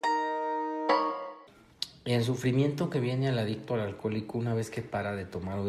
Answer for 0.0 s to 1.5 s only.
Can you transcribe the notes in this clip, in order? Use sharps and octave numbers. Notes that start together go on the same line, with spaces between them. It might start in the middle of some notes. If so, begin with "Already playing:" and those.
D#4 A#4 A#5
F3 C#5 B5